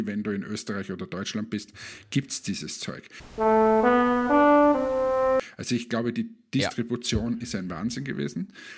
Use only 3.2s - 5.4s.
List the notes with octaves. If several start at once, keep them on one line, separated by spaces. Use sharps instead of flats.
A3
B3
D4
C4